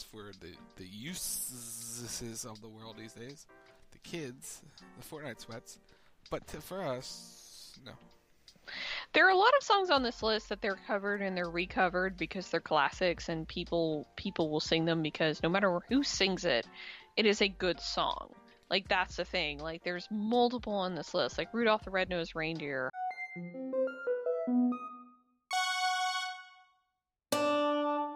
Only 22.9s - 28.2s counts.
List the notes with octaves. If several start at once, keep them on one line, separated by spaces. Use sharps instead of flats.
F#5
C7
F3
C4
C5
F6
B4
E5
B3
D#6
F#5 C#6
D4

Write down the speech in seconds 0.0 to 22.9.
for the the uses of the world these days, the kids, the Fortnite sweats, but to, for us, no. There are a lot of songs on this list that they're covered and they're recovered because they're classics and people people will sing them because no matter who sings it, it is a good song. Like that's the thing. Like there's multiple on this list, like Rudolph the Red-Nosed Reindeer,